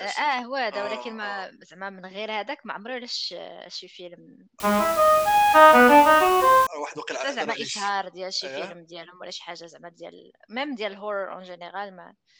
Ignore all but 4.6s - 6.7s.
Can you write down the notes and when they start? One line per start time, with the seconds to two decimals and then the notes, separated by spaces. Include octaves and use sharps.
4.63 G#3
4.80 E4
4.97 D#5
5.26 G#5
5.54 D#4
5.73 B3
5.89 D4
6.06 D#4
6.21 F#4
6.42 C5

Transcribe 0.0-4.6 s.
آه هو هذا ولكن ما آه. زعما من غير هذاك ما عمري ولا شي فيلم.